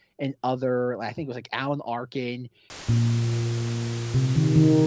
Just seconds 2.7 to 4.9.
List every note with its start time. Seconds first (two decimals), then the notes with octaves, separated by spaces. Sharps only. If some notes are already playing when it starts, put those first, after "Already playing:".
2.89 A#2
4.14 C3
4.36 D#3
4.56 D#3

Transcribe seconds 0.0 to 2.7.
and other. I think it was like Alan Arkin